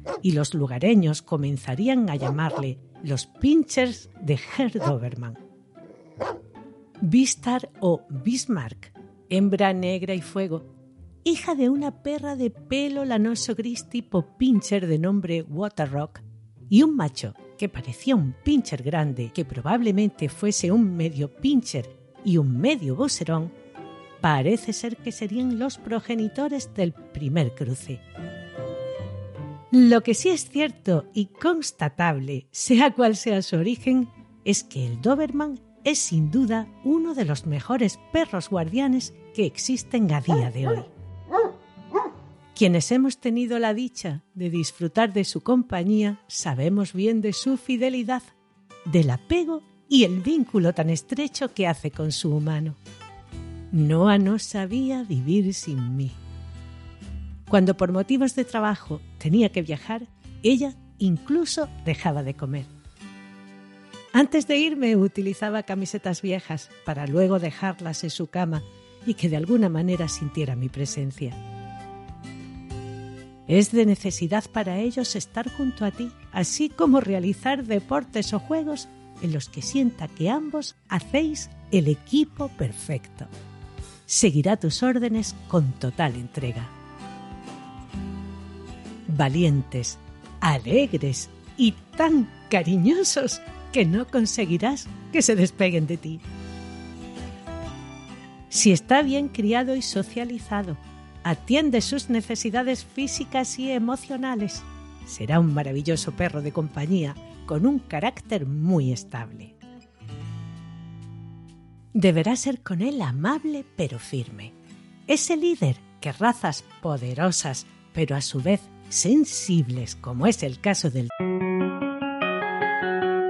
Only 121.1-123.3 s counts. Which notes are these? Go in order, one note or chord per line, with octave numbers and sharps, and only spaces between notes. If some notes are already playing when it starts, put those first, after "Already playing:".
Already playing: E5
F#3
F#3
C#4
C#4
C#4
F#3 D#5
F#3 G#4
C#4 G#4
F#3 F#4
F#3 F#4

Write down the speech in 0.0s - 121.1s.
y los lugareños comenzarían a llamarle los pinchers de Herr Doberman. Vistar o Bismarck, hembra negra y fuego, hija de una perra de pelo lanoso gris tipo pincher de nombre Waterrock, y un macho que parecía un pincher grande, que probablemente fuese un medio pincher y un medio boserón, parece ser que serían los progenitores del primer cruce. Lo que sí es cierto y constatable, sea cual sea su origen, es que el Doberman es sin duda uno de los mejores perros guardianes que existen a día de hoy. Quienes hemos tenido la dicha de disfrutar de su compañía sabemos bien de su fidelidad, del apego y el vínculo tan estrecho que hace con su humano. Noah no sabía vivir sin mí. Cuando por motivos de trabajo tenía que viajar, ella incluso dejaba de comer. Antes de irme utilizaba camisetas viejas para luego dejarlas en su cama y que de alguna manera sintiera mi presencia. Es de necesidad para ellos estar junto a ti, así como realizar deportes o juegos en los que sienta que ambos hacéis el equipo perfecto. Seguirá tus órdenes con total entrega. Valientes, alegres y tan cariñosos que no conseguirás que se despeguen de ti. Si está bien criado y socializado, atiende sus necesidades físicas y emocionales. Será un maravilloso perro de compañía con un carácter muy estable. Deberá ser con él amable pero firme. Ese líder que razas poderosas pero a su vez sensibles, como es el caso del